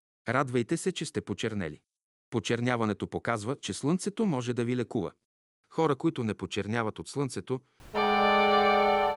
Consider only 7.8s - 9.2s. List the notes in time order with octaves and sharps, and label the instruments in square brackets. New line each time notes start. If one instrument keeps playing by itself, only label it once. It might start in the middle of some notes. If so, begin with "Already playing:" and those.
[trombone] G#3 [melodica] A4 G5 [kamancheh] D5 F#5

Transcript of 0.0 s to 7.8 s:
Радвайте се, че сте почернели. Почерняването показва, че слънцето може да ви лекува. Хора, които не почерняват от слънцето,